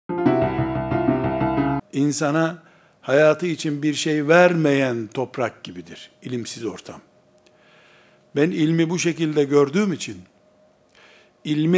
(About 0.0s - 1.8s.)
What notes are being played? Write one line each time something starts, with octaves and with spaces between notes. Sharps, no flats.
F3
F4
C3 E4 F#4
C2
C2
C2
C2 F4
C3
C2
C2
C#3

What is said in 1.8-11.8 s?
insana hayatı için bir şey vermeyen toprak gibidir ilimsiz ortam. Ben ilmi bu şekilde gördüğüm için, ilmi